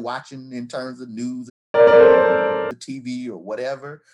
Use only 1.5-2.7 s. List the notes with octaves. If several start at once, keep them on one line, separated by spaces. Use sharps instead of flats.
A#4 D5
A#4 D5
A4 C5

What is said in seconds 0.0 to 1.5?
watching in terms of news